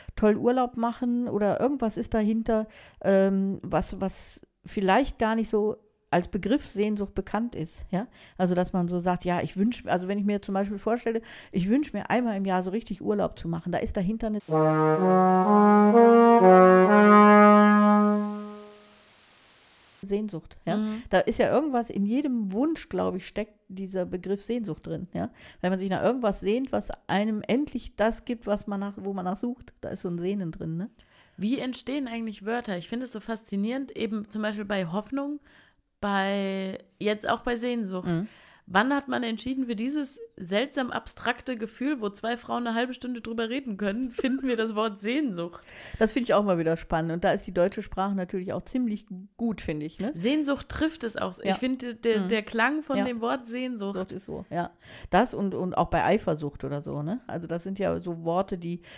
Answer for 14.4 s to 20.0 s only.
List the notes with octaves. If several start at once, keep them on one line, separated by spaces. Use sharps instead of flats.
D#3
F#3
G#3
A#3
F#3
G#3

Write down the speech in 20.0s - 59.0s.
Sehnsucht, ja. Mhm. Da ist ja irgendwas in jedem Wunsch, glaube ich, steckt dieser Begriff Sehnsucht drin, ja. Wenn man sich nach irgendwas sehnt, was einem endlich das gibt, was man nach, wo man nach sucht, da ist so ein Sehnen drin, ne? Wie entstehen eigentlich Wörter? Ich finde es so faszinierend, eben zum Beispiel bei Hoffnung, bei jetzt auch bei Sehnsucht. Mhm Wann hat man entschieden, für dieses seltsam abstrakte Gefühl, wo zwei Frauen eine halbe Stunde drüber reden können, finden wir das Wort Sehnsucht? Das finde ich auch mal wieder spannend. Und da ist die deutsche Sprache natürlich auch ziemlich gut, finde ich. Ne? Sehnsucht trifft es auch. Ja. Ich finde, der, mhm. der Klang von ja. dem Wort Sehnsucht. Das ist so, ja. Das und, und auch bei Eifersucht oder so. Ne? Also, das sind ja so Worte, die,